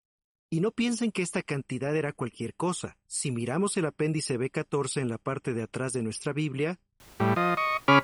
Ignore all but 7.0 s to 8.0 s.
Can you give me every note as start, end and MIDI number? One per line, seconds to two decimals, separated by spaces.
7.20 7.34 45
7.20 7.34 55
7.36 7.54 53
7.36 7.54 75
7.57 7.77 75
7.57 7.77 85
7.88 7.99 49
7.88 7.99 61
7.88 7.99 68
7.88 7.99 83
7.88 7.99 86
7.88 7.99 89